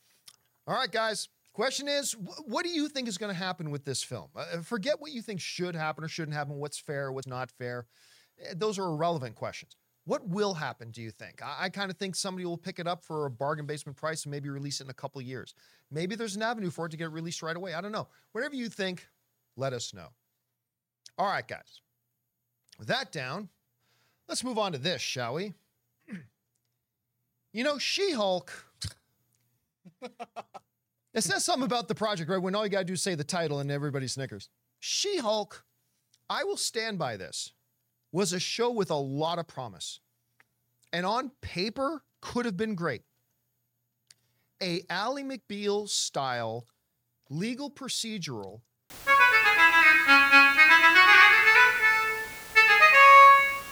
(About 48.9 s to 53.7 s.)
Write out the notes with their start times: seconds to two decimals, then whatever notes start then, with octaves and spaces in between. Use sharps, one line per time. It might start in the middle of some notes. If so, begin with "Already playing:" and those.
49.08 C#5
49.19 B4
49.32 A4
49.44 G#4
49.58 E4
49.71 E4
49.82 D#4
50.07 C#4
50.31 C#4
50.57 D#4
50.69 E4
50.82 E4
50.95 F#4
51.07 G#4
51.14 F#4
51.21 G#4
51.31 A4
51.44 A4
51.56 B4
51.81 A4
52.56 A4
52.68 G#4
52.81 D#5
52.93 C#5